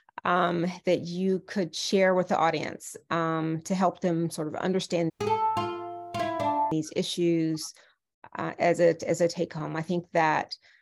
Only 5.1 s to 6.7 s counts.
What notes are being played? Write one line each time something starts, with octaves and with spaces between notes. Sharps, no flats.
G#4
A4
F4
F4
E4
D4